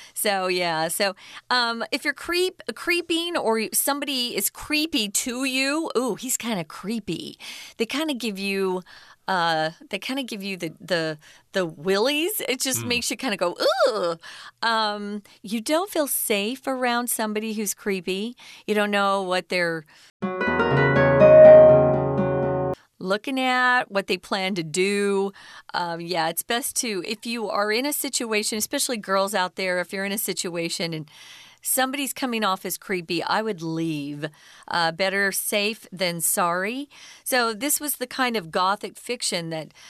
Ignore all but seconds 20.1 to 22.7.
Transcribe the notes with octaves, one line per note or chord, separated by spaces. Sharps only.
F#3
B4
E2
A#4
C#3
B4
E2 C#5
F#3 D#5
E2 G5
C#3
E2
F#3
E2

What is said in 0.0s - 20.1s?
So yeah, so um, if you're creep creeping or somebody is creepy to you, ooh, he's kind of creepy. They kind of give you. Uh, they kind of give you the the the willies. It just makes you kind of go, ooh. Um, you don't feel safe around somebody who's creepy. You don't know what they're